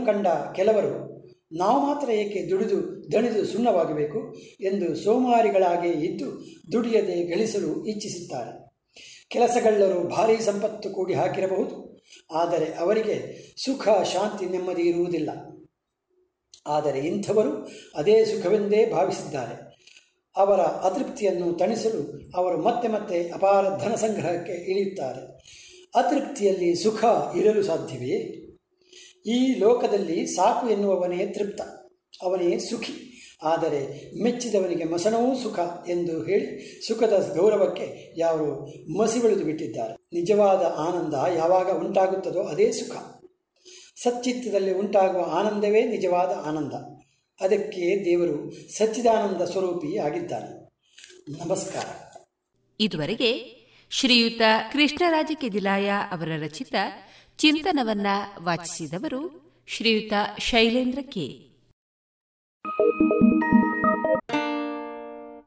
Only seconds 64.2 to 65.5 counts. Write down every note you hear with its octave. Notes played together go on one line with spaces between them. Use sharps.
A#3 D4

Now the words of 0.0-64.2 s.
ಕಂಡ ಕೆಲವರು, ನಾವು ಮಾತ್ರ ಏಕೆ ದುಡಿದು ದಣಿದು ಸುಣ್ಣವಾಗಬೇಕು ಎಂದು ಸೋಮಾರಿಗಳಾಗಿ ಇದ್ದು ದುಡಿಯದೆ ಗಳಿಸಲು ಇಚ್ಛಿಸುತ್ತಾರೆ. ಕೆಲಸಗಳ್ಳರು ಭಾರೀ ಸಂಪತ್ತು ಕೂಡಿ ಹಾಕಿರಬಹುದು, ಆದರೆ ಅವರಿಗೆ ಸುಖ, ಶಾಂತಿ ನೆಮ್ಮದಿ ಇರುವುದಿಲ್ಲ. ಆದರೆ ಇಂಥವರು ಅದೇ ಸುಖವೆಂದೇ ಭಾವಿಸಿದ್ದಾರೆ. ಅವರ ಅತೃಪ್ತಿಯನ್ನು ತಣಿಸಲು ಅವರು ಮತ್ತೆ ಮತ್ತೆ ಅಪಾರ ಧನ ಸಂಗ್ರಹಕ್ಕೆ ಇಳಿಯುತ್ತಾರೆ. ಅತೃಪ್ತಿಯಲ್ಲಿ ಸುಖ ಇರಲು ಸಾಧ್ಯವೇ? ಈ ಲೋಕದಲ್ಲಿ ಸಾಕು ಎನ್ನುವವನೇ ತೃಪ್ತ. ಅವನೇ ಸುಖಿ. ಆದರೆ ಮೆಚ್ಚಿದವನಿಗೆ ಮಸನವೂ ಸುಖ ಎಂದು ಹೇಳಿ ಸುಖದ ಗೌರವಕ್ಕೆ ಯಾರು ಮಸಿಬಳಿದು ಬಿಟ್ಟಿದ್ದಾರೆ. ನಿಜವಾದ ಆನಂದ ಯಾವಾಗ ಉಂಟಾಗುತ್ತದೋ ಅದೇ ಸುಖ. ಸಚ್ಚಿತ್ತದಲ್ಲಿ ಉಂಟಾಗುವ ಆನಂದವೇ ನಿಜವಾದ ಆನಂದ. ಅದಕ್ಕೆ ದೇವರು ಸಚ್ಚಿದಾನಂದ ಸ್ವರೂಪಿ ಆಗಿದ್ದಾನೆ. ನಮಸ್ಕಾರ. ಇದುವರೆಗೆ ಶ್ರೀಯುತ ಕೃಷ್ಣರಾಜ ಕೆದಿಲಾಯ ಅವರ ರಚಿತ ಚಿಂತನವನ್ನ ವಾಚಿಸಿದವರು ಶ್ರೀಯುತ ಶೈಲೇಂದ್ರ ಕೆ.